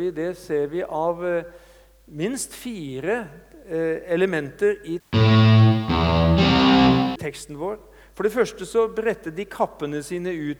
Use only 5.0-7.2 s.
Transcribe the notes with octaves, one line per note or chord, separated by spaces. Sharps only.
A2
E2
G3 C4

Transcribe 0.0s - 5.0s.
vi. Det ser vi av eh, minst fire eh, elementer i